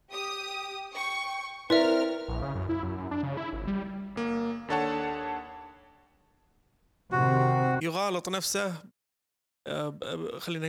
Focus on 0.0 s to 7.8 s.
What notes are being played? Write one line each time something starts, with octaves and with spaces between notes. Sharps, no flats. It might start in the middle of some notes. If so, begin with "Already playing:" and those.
G4 D#6
G5 C#6
C4 E4 A#4 B4 D5 E5 F6
A#1
C#3
F#2
E4
F#2
F#2
D4
C#3
E4
G#1
G3
G1 A#3
D#2 D4 A4 C#5 F#5 A5
C3 D#3 C4 F#4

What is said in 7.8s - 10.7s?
يغالط نفسه آه، خلينا